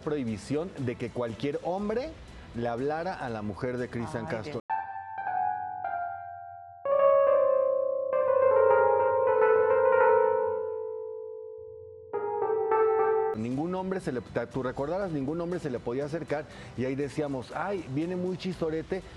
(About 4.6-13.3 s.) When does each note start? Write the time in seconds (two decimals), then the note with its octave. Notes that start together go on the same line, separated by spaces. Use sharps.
4.70 G5 A5
5.18 G5
5.27 F#5 G#5
5.84 F5 G5
6.85 C#5
6.92 D5
6.99 C#5 D#5
7.27 C5 D5
8.13 C5 D5
8.28 B4 C#5
8.42 A#4 C5
8.51 A4
8.56 G#4 A#4
8.70 G#4 A#4
8.99 A#4 C5
9.27 A4 B4
9.41 A4 B4
9.56 A#4 C5
9.70 A#4 C5
9.85 B4
9.92 A#4
10.00 A4 B4
12.13 G#4 A#4
12.42 G4 A4
12.71 G4 A4
12.99 G4 A4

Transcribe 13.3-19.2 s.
Dios. Ningún hombre se le, tú recordarás, ningún hombre se le podía acercar y ahí decíamos, ay, viene muy chistorete,